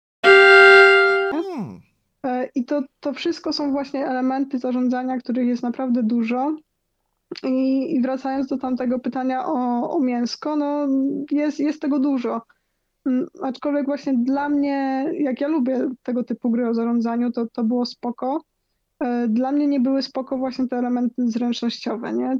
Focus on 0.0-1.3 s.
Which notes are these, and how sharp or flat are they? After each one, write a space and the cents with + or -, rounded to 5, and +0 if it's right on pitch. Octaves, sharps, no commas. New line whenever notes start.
G4 +0 F5 +0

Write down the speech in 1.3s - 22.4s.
Mm. E, I to, to wszystko są właśnie elementy zarządzania, których jest naprawdę dużo. I, i wracając do tamtego pytania o, o mięsko, no jest, jest tego dużo. Mm, aczkolwiek właśnie dla mnie, jak ja lubię tego typu gry o zarządzaniu, to, to było spoko. E, dla mnie nie były spoko właśnie te elementy zręcznościowe, nie?